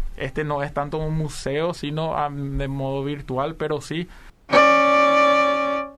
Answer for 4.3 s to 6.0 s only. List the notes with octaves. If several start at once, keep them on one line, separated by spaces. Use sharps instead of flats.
C#4 D5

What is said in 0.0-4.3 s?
Este no es tanto un museo, sino de modo virtual, pero sí